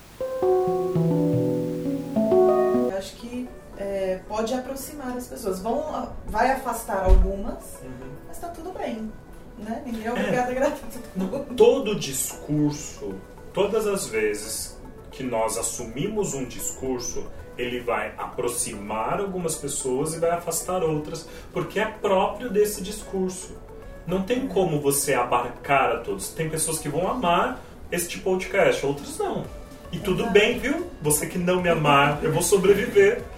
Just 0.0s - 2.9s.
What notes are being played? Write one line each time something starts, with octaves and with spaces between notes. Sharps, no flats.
C5
F#4
F3
E3
D4
B2
C#4
A3
F#4
D#5
B3